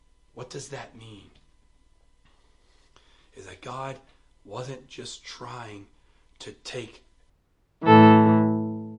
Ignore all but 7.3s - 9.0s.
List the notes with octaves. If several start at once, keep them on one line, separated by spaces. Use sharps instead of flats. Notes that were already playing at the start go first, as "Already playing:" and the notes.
A2 E3 A4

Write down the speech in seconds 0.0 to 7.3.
What does that mean? Is that God wasn't just trying to take